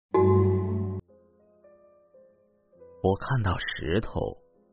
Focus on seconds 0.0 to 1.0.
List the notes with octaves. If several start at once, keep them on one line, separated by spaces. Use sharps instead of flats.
G2 F#3 A3 F#4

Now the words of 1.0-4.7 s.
我看到石头，